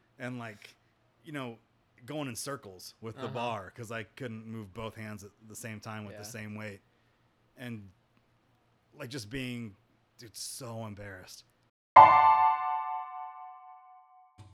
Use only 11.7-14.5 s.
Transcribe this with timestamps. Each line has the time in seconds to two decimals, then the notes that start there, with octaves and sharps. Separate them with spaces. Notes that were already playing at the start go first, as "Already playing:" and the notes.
11.96 F#5 A5 C6 D6 C7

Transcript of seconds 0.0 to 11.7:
and like, you know, going in circles with the Uh-huh. bar because I couldn't move both hands at the same time with Yeah. the same weight. And like just being dude so embarrassed